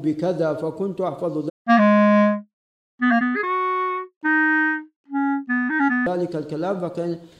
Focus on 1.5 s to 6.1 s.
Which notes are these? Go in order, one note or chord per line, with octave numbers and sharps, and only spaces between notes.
A#3
G#3
B3
A#3
B3
G#4
F#4
D#4
C#4
B3
D#4
C#4
B3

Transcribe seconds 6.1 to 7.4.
ذلك الكلام فكان